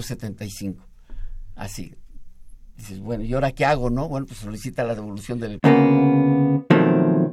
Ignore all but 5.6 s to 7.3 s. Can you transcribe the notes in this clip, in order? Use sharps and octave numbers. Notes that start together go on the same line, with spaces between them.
D2 C#3 A#3 B3
B2 D#3 F3 F#3 A3 C4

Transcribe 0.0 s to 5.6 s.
75. Así. Dices, bueno, ¿y ahora qué hago, no? Bueno, pues solicita la devolución del